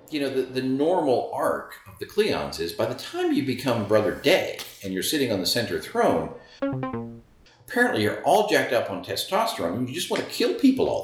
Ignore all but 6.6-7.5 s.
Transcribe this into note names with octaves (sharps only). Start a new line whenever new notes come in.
C#4
C3
C4
A#2